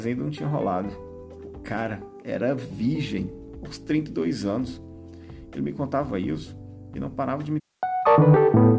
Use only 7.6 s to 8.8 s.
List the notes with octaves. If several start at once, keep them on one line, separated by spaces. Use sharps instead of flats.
F#5
A#4 D5 A5 C#6 D#6
D3 D#3 D4 B4
G4 A4
A2 B3